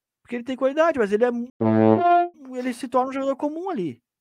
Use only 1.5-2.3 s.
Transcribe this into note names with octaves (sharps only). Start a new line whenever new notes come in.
A2
F4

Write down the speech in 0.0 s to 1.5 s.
Porque ele tem qualidade, mas ele, é,